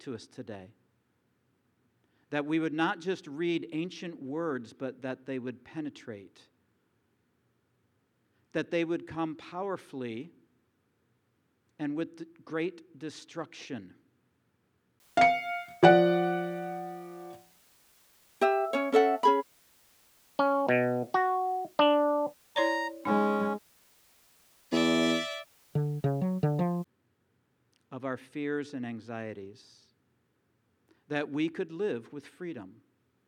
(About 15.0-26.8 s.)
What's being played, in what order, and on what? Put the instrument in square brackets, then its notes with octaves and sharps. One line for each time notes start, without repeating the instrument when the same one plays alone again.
[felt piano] F5 C#7
F3 D5 F#5
[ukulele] G4 E5
C#4 C#5
C#4 A4 E5 F#5
C#4 G#4 B5
[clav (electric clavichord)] C#4
B2
F#4
D4
[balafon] E4 C#5 D5 [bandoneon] A#5
[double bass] G#3 [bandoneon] C#4 [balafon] D#4
[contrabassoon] E2 [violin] D5 E5
[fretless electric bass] D3
C#3
F#3
D3
F3